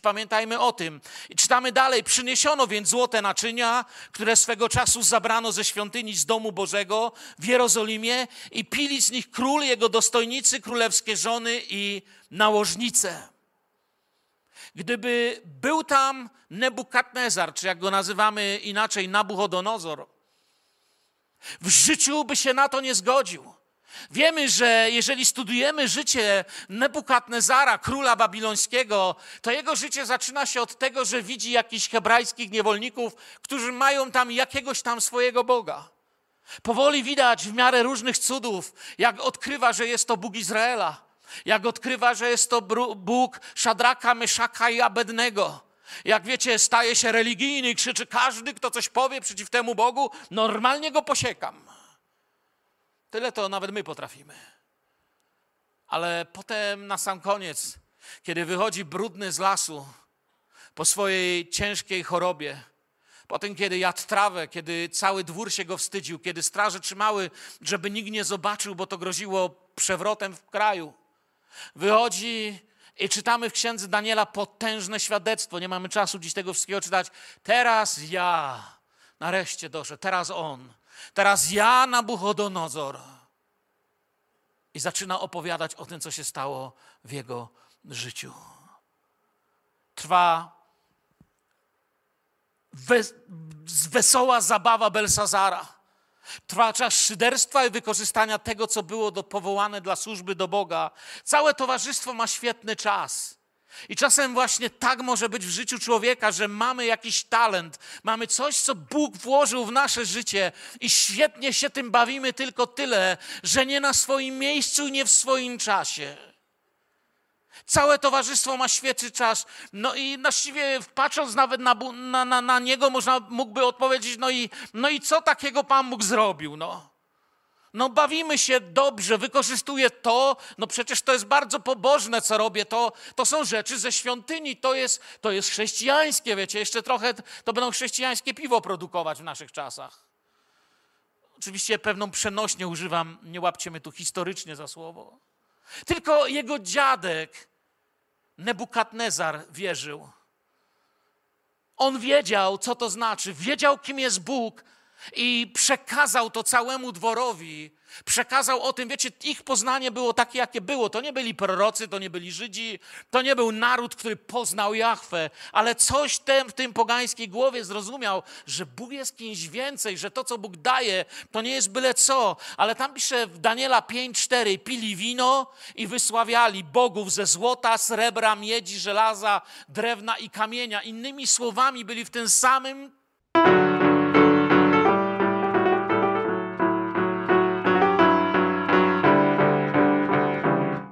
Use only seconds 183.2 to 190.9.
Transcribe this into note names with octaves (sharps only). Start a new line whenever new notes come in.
E4
G2 D3 F#3 F#4
G2 D3 F#3
G2 D3 F#3 A4
G2 D3 F#3
A4
A2 G3 G4
A2 G3
G4
A2 G3 F#4
F#4
G4
A2 G3 A4
G4
A4
A2 F#3
A2 F#3 E4
A2 F#3
A2 F#3 F#4
G2 F#3
F#4
G4
G2 F#3 E4
G2 F#3
G2 F#3
D2 D3 G3 E4
D2 D3 G3
D2 D3 G3
D2 D3 G3
D2 C#3 E3 G3